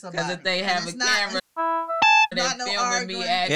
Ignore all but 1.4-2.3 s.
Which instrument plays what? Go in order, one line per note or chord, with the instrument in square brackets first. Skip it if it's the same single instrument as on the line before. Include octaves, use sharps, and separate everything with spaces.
[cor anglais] E4
E5
[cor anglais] G#5 [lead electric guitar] A5